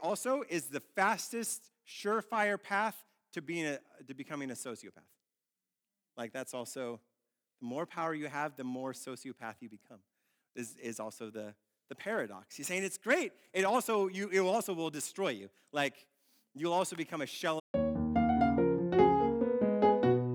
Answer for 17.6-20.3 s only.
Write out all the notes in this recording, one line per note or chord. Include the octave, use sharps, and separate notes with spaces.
D#2 C#5
D#2
D#2 F5
F#5
C#3 F5
F3 A#4
F3
F#4
C#2 G#4
A#3
B3
G#3
B3 G#4
B2 F#4